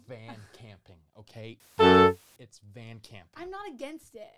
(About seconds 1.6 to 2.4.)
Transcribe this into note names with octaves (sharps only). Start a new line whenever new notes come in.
F#2 A4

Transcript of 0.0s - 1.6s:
van camping, okay?